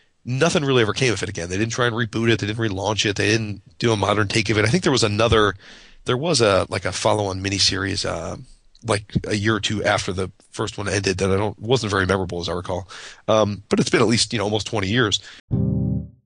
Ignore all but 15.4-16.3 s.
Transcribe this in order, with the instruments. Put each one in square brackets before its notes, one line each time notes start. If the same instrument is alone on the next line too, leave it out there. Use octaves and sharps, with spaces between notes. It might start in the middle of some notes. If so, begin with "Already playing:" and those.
[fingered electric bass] D#2 A2 C3 G3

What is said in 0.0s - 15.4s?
Nothing really ever came of it again. They didn't try and reboot it. They didn't relaunch it. They didn't do a modern take of it. I think there was another. There was a like a follow-on miniseries, uh, like a year or two after the first one ended that I don't wasn't very memorable as I recall. Um, but it's been at least you know almost 20 years,